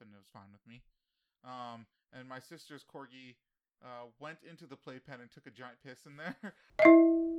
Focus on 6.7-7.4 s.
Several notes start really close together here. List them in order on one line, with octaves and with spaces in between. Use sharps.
D#5 E5 E4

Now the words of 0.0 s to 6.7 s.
and it was fine with me. Um, and my sister's corgi uh went into the playpen and took a giant piss in there.